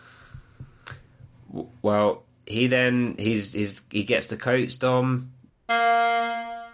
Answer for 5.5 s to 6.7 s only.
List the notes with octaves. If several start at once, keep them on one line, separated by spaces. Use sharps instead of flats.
A#3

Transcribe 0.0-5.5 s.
Well, he then he's he's he gets the coats dom.